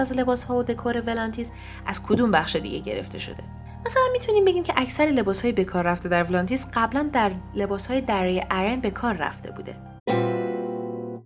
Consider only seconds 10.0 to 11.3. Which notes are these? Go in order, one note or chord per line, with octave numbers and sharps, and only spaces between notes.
A#2 G3 C4 E4 F#4 B4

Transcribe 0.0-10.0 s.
از لباس ها و دکور ولانتیس از کدوم بخش دیگه گرفته شده. مثلا می‌تونیم بگیم که اکثر لباس های بکار رفته در ولانتیس قبلا در لباس های دره ارن به کار رفته بوده.